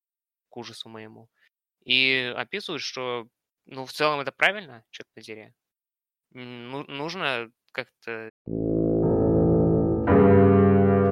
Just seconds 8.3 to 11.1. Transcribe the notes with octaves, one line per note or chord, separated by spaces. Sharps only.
A1
E1
G2 C#3 G3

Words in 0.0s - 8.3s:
к ужасу моему. И описывают, что, ну, в целом это правильно, черт подери. Ну, нужно как-то,